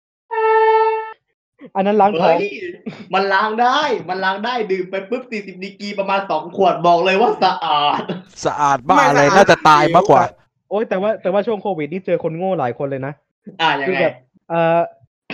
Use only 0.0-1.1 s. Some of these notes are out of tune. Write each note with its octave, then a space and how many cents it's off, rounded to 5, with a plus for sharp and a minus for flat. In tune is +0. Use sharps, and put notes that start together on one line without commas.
A4 +0 A5 +35